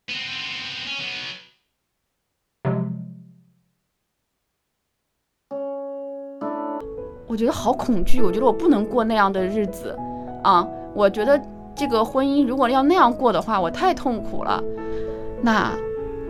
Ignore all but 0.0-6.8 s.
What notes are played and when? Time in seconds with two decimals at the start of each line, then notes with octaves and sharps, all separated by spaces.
0.09 B3 C4
0.87 C#4
0.99 F#3 B3
2.65 C3 F3 F#3 G#3
5.51 C#4
6.41 A3 D4 E4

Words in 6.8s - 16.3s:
我觉得好恐惧，我觉得我不能过那样的日子啊。我觉得这个婚姻如果要那样过的话，我太痛苦了。那